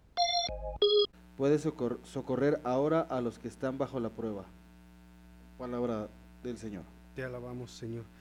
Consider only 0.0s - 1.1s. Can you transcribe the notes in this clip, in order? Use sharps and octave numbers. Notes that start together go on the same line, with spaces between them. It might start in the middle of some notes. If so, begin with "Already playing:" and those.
F5
G#1
G#4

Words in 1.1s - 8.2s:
puede socorrer ahora a los que están bajo la prueba. Palabra del Señor. Te alabamos, Señor.